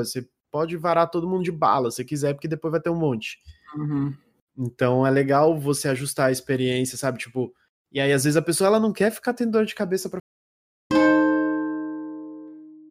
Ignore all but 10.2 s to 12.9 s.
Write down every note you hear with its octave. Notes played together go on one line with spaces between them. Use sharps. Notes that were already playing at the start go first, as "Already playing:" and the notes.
D#4 A4 C5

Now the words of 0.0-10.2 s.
Você pode varar todo mundo de bala se quiser, porque depois vai ter um monte. Uhum. Então é legal você ajustar a experiência, sabe? Tipo, e aí às vezes a pessoa ela não quer ficar tendo dor de cabeça para